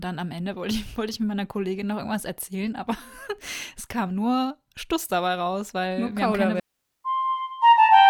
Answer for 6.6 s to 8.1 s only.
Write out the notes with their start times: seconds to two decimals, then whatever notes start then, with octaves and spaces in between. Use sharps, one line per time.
7.05 C6
7.62 A#5
7.77 A5
7.91 G5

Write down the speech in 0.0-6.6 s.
dann am Ende wollte ich, wollte ich mit meiner Kollegin noch irgendwas erzählen, aber es kam nur Stuss dabei raus, weil Nur wir haben keine.